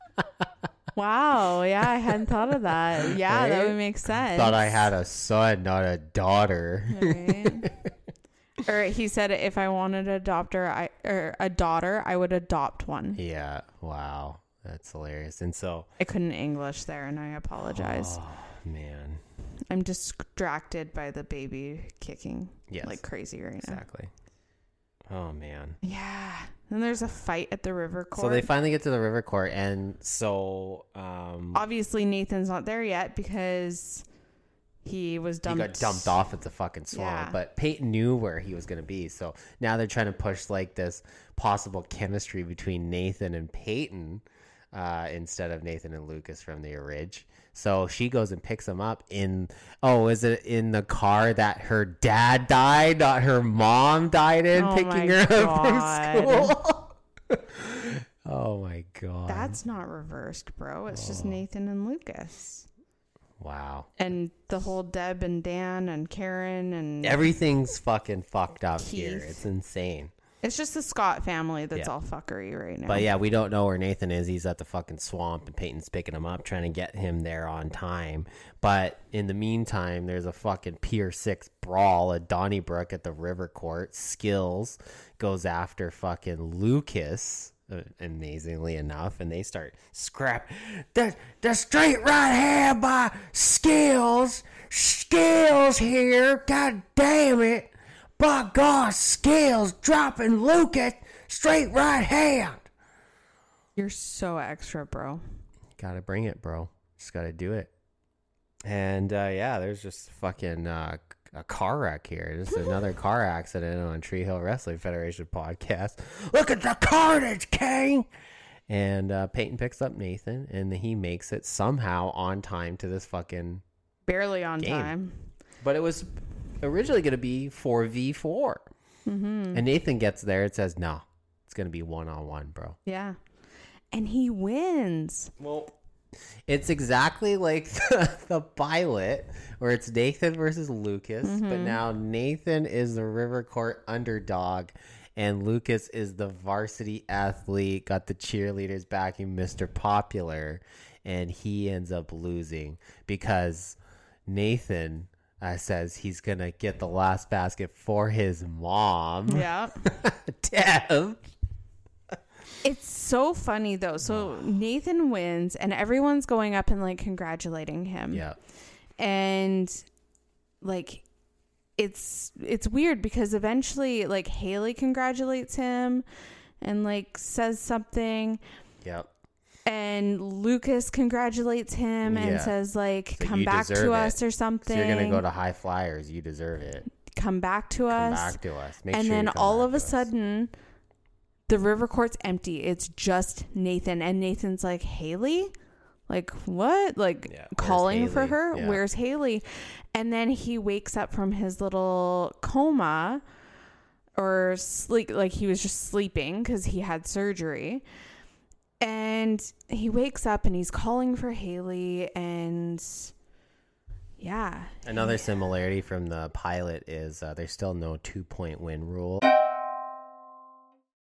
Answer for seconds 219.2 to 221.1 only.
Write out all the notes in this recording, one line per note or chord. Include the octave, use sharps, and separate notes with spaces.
C4 D#5 E5 F#5 G5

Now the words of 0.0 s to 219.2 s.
Wow. Yeah, I hadn't thought of that. Yeah, that would make sense. Thought I had a son, not a daughter. Right? or he said if I wanted to adopt her, I or a daughter, I would adopt one. yeah. Wow. That's hilarious. And so, I couldn't English there, and I apologize. Oh. man, I'm distracted by the baby kicking Yes. like crazy right now. exactly. Oh man. Yeah. Then there's a fight at the river court. So they finally get to the river court, and so um, Obviously, Nathan's not there yet because he was dumped. he got dumped off at the fucking swamp. Yeah. But Peyton knew where he was going to be, so now they're trying to push like this possible chemistry between Nathan and Peyton uh, instead of Nathan and Lucas from the Ridge. So she goes and picks him up in oh, is it in the car that her dad died, not her mom died in, Oh picking her God. up from school. oh my god! That's not reversed, bro. It's just Oh. Nathan and Lucas. Wow. And the whole Deb and Dan and Karen and Everything's fucking fucked up here. It's insane. it's just the Scott family that's Yeah. all fuckery right now. But yeah, we don't know where Nathan is. He's at the fucking swamp, and Peyton's picking him up, trying to get him there on time. But in the meantime, there's a fucking Pier 6 brawl at Donnybrook at the River Court. Skills goes after fucking Lucas. Amazingly enough, and they start scrap the the straight right hand by skills, skills here. God damn it! By God, skills dropping Lucas straight right hand. You're so extra, bro. Gotta bring it, bro. Just gotta do it. And uh, yeah, there's just fucking uh, a car wreck here. Just another car accident on Tree Hill Wrestling Federation podcast. Look at the carnage, King! And uh, Peyton picks up Nathan, and he makes it somehow on time to this fucking. Barely on Game. time. But it was originally going to be 4v4. Mm-hmm. And Nathan gets there. It says, no, it's going to be one on one, bro. Yeah. And he wins. Well, it's exactly like the, pilot where it's Nathan versus Lucas, but now Nathan is the River Court underdog and Lucas is the varsity athlete, got the cheerleaders backing Mr. Popular, and he ends up losing because Nathan uh, says he's going to get the last basket for his mom. Yeah. Damn. It's so funny though. So Nathan wins and everyone's going up and like congratulating him. Yeah. And like it's it's weird because eventually like Haley congratulates him and like says something Yep. and Lucas congratulates him and Yeah. says like So come you back deserve to it. us or something. So you're going to go to High Flyers. You deserve it. come back to us. Come us. back to us. Make and sure you then come all back of a us. sudden the river court's empty. It's just nathan. And nathan's like haley? Like what? Like Yeah, calling for her? Yeah. where's haley? And then he wakes up from his little coma or sleep like he was just sleeping because he had surgery. And he wakes up and he's calling for haley and yeah Another similarity from the pilot is uh, there's still no two point win rule